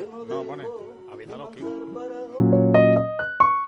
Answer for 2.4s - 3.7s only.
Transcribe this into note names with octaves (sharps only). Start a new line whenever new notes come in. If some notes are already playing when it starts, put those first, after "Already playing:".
Already playing: A#2 F#3 C#4
C#5
D#5
D#5
F#6
C#6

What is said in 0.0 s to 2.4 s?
No lo ponen. Avísalo, aquí. Para